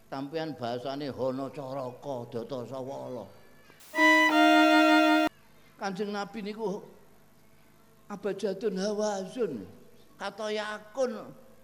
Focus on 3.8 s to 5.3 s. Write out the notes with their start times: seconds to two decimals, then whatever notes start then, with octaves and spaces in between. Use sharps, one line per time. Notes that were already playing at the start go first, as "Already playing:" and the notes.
3.95 D#4 B5
4.30 D#4 F5